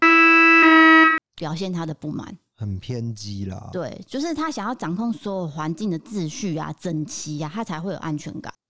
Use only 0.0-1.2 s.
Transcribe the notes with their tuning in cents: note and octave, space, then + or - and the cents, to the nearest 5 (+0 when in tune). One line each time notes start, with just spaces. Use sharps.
E4 +0
E4 -45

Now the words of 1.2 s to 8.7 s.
表现他的不满。很偏激啦。对，就是他想要掌控所有环境的秩序啊、整齐啊，他才会有安全感。